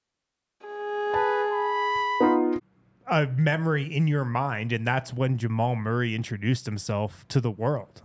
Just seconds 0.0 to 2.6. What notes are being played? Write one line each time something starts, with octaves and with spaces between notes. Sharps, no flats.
G#4
B4 A5
B5
B3 D#4 F4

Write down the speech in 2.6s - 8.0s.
a memory in your mind and that's when Jamal Murray introduced himself to the world.